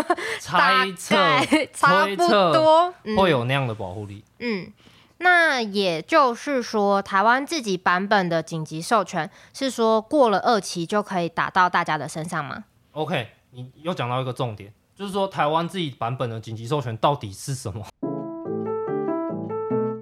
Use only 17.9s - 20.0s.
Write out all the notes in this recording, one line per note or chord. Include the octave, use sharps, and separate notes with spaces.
C#3 E3 A3 E4
A2 E3 A3 G4
A4
D3 A3 G4
E4
A2 E3 G3
A4
B2 A3 A4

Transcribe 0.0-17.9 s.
猜测、差不多会有那样的保护力。嗯，那也就是说，台湾自己版本的紧急授权是说过了二期就可以打到大家的身上吗？OK，你又讲到一个重点。就是说，台湾自己版本的紧急授权到底是什么？